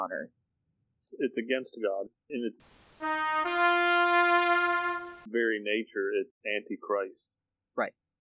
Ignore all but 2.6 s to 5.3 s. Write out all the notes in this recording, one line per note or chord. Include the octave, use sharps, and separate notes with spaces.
D#4
F4